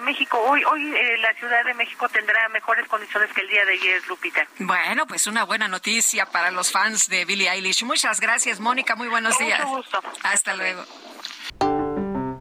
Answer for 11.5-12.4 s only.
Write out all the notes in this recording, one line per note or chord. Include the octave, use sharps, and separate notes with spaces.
D3 G4
D3
G3
C3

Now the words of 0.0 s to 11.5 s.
México. Hoy hoy eh, la Ciudad de México tendrá mejores condiciones que el día de ayer, Lupita. Bueno, pues una buena noticia para los fans de Billie Eilish. Muchas gracias, Mónica, muy buenos días. gusto. Hasta luego.